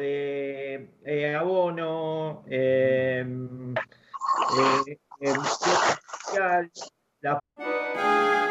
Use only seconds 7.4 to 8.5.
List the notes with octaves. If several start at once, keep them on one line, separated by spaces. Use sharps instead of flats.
D4 D#4 B4 F#5
A3 D4 G#4 F5 G5 G#5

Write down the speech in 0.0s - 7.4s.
de eh, abono, eh, eh, las